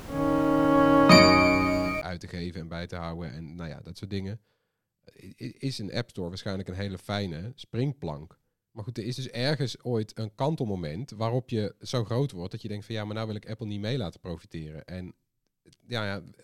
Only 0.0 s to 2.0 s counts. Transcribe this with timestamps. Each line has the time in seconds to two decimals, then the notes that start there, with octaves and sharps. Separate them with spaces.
0.11 D#3 C#4
1.09 F#2 D#5 C#7 D7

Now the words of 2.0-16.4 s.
uit te geven en bij te houden en nou ja, dat soort dingen, is een App Store waarschijnlijk een hele fijne springplank. Maar goed, er is dus ergens ooit een kantelmoment waarop je zo groot wordt dat je denkt van ja, maar nou wil ik Apple niet mee laten profiteren. En ja, ja